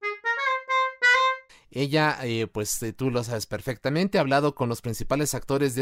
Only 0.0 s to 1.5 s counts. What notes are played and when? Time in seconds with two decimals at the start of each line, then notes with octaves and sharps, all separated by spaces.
0.02 G#4
0.25 A#4
0.38 C#5
0.47 C5
0.70 C5
1.03 B4
1.14 C5